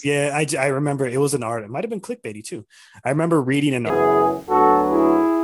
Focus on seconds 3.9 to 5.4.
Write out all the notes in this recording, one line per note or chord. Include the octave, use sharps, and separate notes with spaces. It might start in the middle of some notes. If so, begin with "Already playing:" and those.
Already playing: F#2 C#3 E3 B3 E4 G#4
D2 D3 F#3 B3 F#4 A4
E4 G#4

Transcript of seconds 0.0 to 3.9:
Yeah, I, I remember it was an art. It might have been clickbaity too. I remember reading an Yeah.